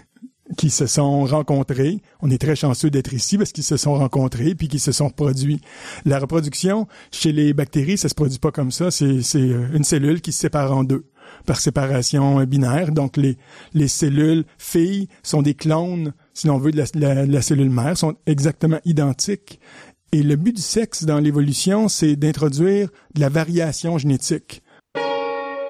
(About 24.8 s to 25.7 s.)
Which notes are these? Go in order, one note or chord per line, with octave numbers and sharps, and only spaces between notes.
C#4 A#4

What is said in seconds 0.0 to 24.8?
qui se sont rencontrés. On est très chanceux d'être ici parce qu'ils se sont rencontrés puis qu'ils se sont produits. La reproduction chez les bactéries, ça se produit pas comme ça. C'est euh, une cellule qui se sépare en deux par séparation binaire. Donc les les cellules filles sont des clones, si l'on veut, de la, la cellule mère, sont exactement identiques. Et le but du sexe dans l'évolution, c'est d'introduire de la variation génétique.